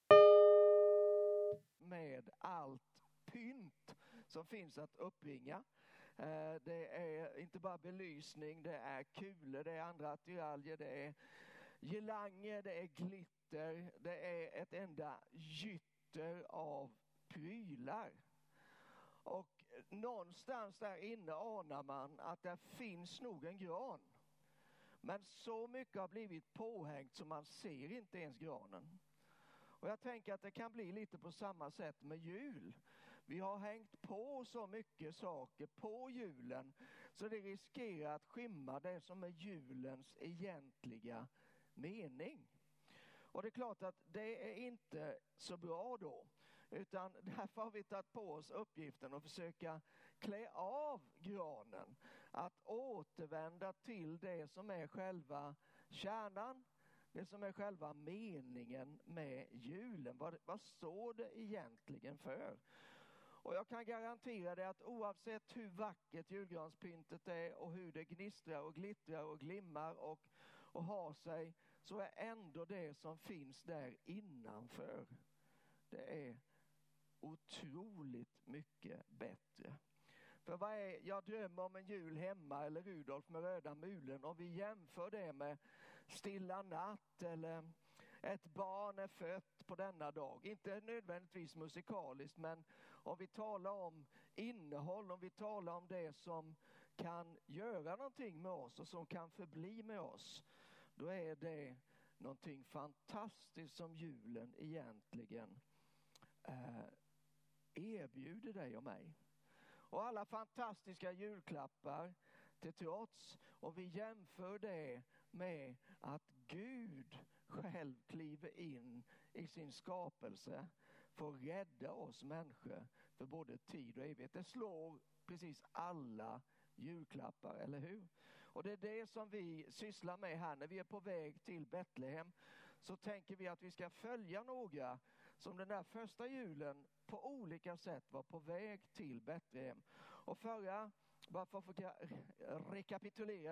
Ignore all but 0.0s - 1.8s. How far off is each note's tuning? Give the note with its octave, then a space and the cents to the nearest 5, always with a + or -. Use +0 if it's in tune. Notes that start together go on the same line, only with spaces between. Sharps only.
G#4 +0 D#5 -45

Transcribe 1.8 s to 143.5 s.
med allt pynt som finns att uppringa. Eh, det är inte bara belysning, det är kulor, det är andra attiraljer, det är girlanger, det är glitter, det är ett enda gytter av prylar. Och någonstans där inne anar man att det finns nog en gran. Men så mycket har blivit påhängt så man ser inte ens granen. Och jag tänker att det kan bli lite på samma sätt med jul. Vi har hängt på så mycket saker på julen så det riskerar att skymma det som är julens egentliga mening. Och det är klart att det är inte så bra då. Utan därför har vi tagit på oss uppgiften att försöka klä av granen. Att återvända till det som är själva kärnan det som är själva meningen med julen. Vad, vad står det egentligen för? Och jag kan garantera dig att oavsett hur vackert julgranspyntet är och hur det gnistrar och glittrar och glimmar och, och har sig så är ändå det som finns där innanför, det är otroligt mycket bättre. För vad är, jag drömmer om en jul hemma eller Rudolf med röda mulen om vi jämför det med Stilla natt eller ett barn är fött på denna dag. Inte nödvändigtvis musikaliskt men om vi talar om innehåll, om vi talar om det som kan göra någonting med oss och som kan förbli med oss. Då är det någonting fantastiskt som julen egentligen eh, erbjuder dig och mig och alla fantastiska julklappar till trots. Och vi jämför det med att Gud själv kliver in i sin skapelse för att rädda oss människor för både tid och evighet. Det slår precis alla julklappar, eller hur? Och det är det som vi sysslar med här när vi är på väg till Betlehem. Så tänker vi att vi ska följa några som den där första julen på olika sätt var på väg till Betlehem. Och förra, bara för att rekapitulera